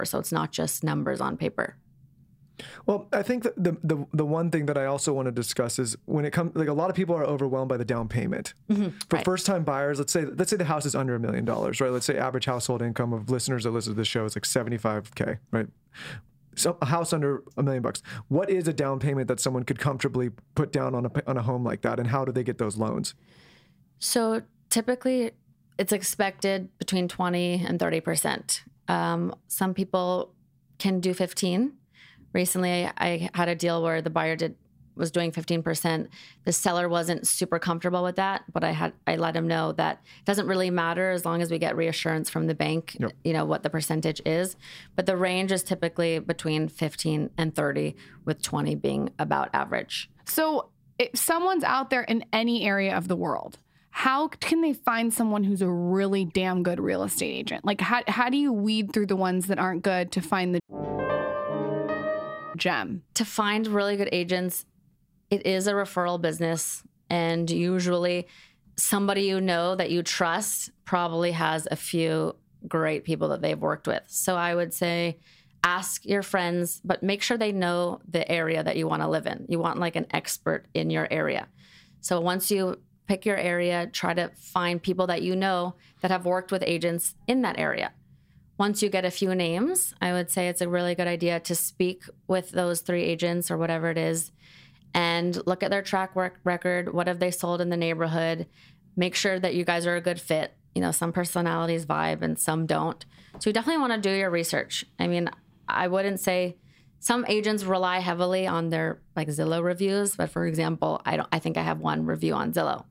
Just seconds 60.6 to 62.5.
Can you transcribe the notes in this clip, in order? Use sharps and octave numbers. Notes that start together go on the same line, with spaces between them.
G#1 G2 D3
C5
D5
D3 G#3 D#4
D#5